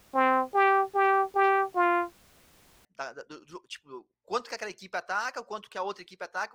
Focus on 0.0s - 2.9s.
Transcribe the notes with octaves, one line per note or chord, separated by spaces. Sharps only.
C4
G4
G4
G4
F4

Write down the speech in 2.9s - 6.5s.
Da, do, do, tipo, quanto que aquela equipe ataca, quanto que a outra equipe ataca,